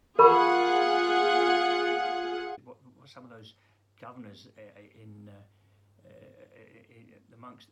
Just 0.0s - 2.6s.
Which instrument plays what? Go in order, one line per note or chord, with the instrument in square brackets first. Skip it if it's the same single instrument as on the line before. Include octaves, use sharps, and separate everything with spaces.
[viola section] F4 G#4 F#5 [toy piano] A#4 B5 C#6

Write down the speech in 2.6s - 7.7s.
what, what some of those governors uh, in, uh, uh in, amongst